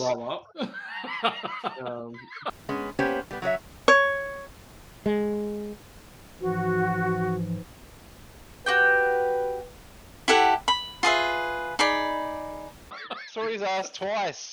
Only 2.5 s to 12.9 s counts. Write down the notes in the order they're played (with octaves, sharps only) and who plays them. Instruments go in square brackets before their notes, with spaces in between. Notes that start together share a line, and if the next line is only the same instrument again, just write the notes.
[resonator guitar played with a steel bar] G#3 B3 C#4
A#3 B3 C#4 G4 C5 C#5
G3 B3
F#3 F#4 C#5 E5
[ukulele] C#5
[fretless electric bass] G#3
[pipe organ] G#2 E3 F3 [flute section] F#4
[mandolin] F#4 G4 G5 [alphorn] B4
[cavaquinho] E4 G4 A4 F#5
B5
F4 G#4 B4 E5
D#4 G#4 D5 B5